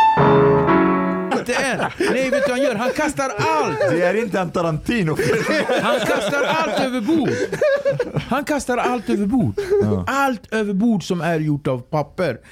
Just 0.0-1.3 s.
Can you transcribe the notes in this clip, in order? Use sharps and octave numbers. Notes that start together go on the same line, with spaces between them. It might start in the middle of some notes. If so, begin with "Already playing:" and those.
Already playing: A5
F#1 E2 C#3 G#3 C#4
F#3 C#4 E4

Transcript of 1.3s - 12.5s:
Inte än! Nej, vet du vad han gör? Han kastar allt! Det är inte en Tarantino Han kastar allt över bord! Han kastar allt över bord. Allt över bord som är gjort av papper.